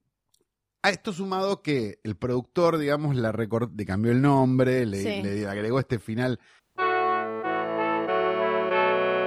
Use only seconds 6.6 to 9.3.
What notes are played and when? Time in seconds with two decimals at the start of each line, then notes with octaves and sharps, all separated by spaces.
6.78 A2 A3 F#4
7.42 A2 E3 A3 F#4
7.75 A4
8.06 A2 F#3 A3 F#4
8.39 E4
8.70 B2 F#3 A3 A4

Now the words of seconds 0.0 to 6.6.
A esto sumado que el productor, digamos, la recor- le cambió el nombre, le, Sí. le agregó este final